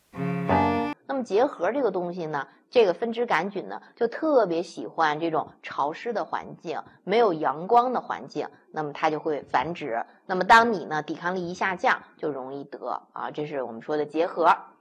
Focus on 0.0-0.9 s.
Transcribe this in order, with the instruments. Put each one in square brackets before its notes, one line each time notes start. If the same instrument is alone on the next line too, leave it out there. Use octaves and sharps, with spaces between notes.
[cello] C#3 F3
[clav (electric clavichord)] F#2 B3 G4 [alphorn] A#3 [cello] D4 [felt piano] G#5 A5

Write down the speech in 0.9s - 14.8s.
那么结核这个东西呢，这个分支杆菌呢就特别喜欢这种潮湿的环境，没有阳光的环境，那么它就会繁殖。那么当你呢抵抗力一下降，就容易得啊！这是我们说的结核。